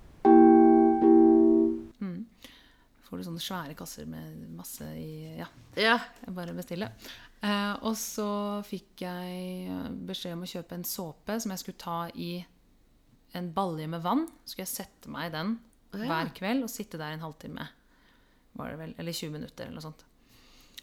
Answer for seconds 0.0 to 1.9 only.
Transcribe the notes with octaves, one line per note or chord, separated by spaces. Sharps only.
A#3 E4 G4 G5
A#3 E4 G4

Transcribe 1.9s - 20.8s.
mm, får du sånne svære kasser med masse i Ja. Ja. Jeg bare bestille. Eh, og så fikk jeg beskjed om å kjøpe en såpe som jeg skulle ta i en balje med vann. Så skulle jeg sette meg i den Ja. hver kveld og sitte der en halvtime. Var det vel, eller 20 minutter, eller noe sånt.